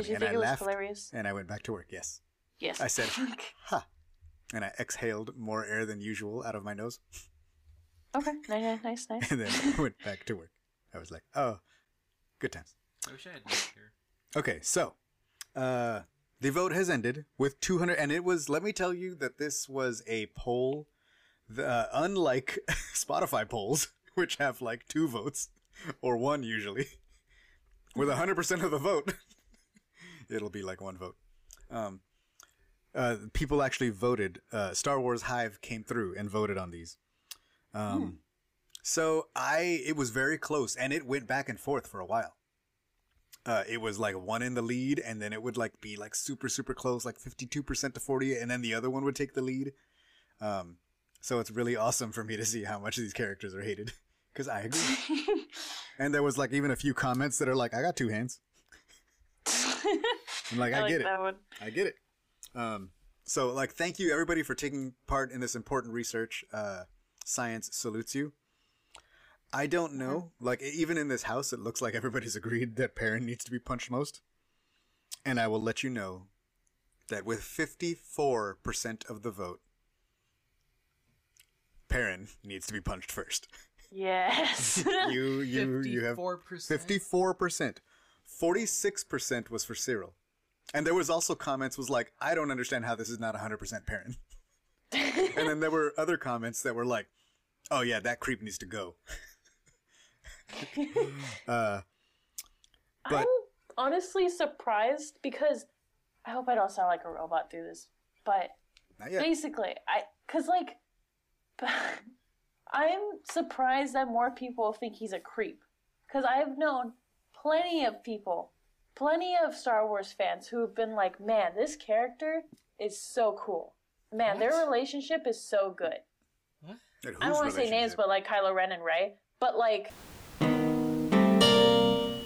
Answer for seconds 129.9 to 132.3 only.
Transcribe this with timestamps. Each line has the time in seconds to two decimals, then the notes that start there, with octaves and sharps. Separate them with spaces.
130.42 D#3 B3
131.12 G3 A3 C4
131.41 C2 A#3 A#4 D5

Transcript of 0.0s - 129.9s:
Did you and think I it was hilarious? And I went back to work, yes. Yes. I said, ha. And I exhaled more air than usual out of my nose. okay. Nice, nice, nice. And then I went back to work. I was like, oh, good times. I wish I had here. Okay, so uh, the vote has ended with 200, and it was. Let me tell you that this was a poll, the, uh, unlike Spotify polls, which have like two votes or one usually. With 100% of the vote, it'll be like one vote. Um, uh, people actually voted. Uh, Star Wars Hive came through and voted on these. Um, So I, it was very close, and it went back and forth for a while uh, it was like one in the lead, and then it would like be like super super close, like fifty two percent to forty, and then the other one would take the lead. Um, so it's really awesome for me to see how much these characters are hated, because I agree. and there was like even a few comments that are like, "I got two hands." I'm like, I, I like get it. I get it. Um, so like, thank you everybody for taking part in this important research. Uh, science salutes you. I don't know. Like, even in this house, it looks like everybody's agreed that Perrin needs to be punched most. And I will let you know that with 54% of the vote, Perrin needs to be punched first. Yes. You, you, you have 54%. 54%. 46% was for Syril. And there was also comments was like, I don't understand how this is not 100% Perrin. and then there were other comments that were like, oh yeah, that creep needs to go. Uh, but I'm honestly surprised because I hope I don't sound like a robot through this, but basically, I because like I'm surprised that more people think he's a creep. Because I've known plenty of people, plenty of Star Wars fans who have been like, "Man, this character is so cool. Man, their relationship is so good." And I don't want to say names, but like Kylo Ren and Rey, but like.